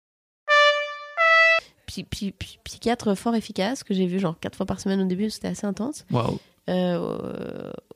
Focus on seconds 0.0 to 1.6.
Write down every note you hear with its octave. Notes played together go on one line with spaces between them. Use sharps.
D5
E5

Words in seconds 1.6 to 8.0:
psy- psy- psychiatre fort efficace que j'ai vu genre quatre fois par semaine au début, c'était assez intense. Waouh. Euh,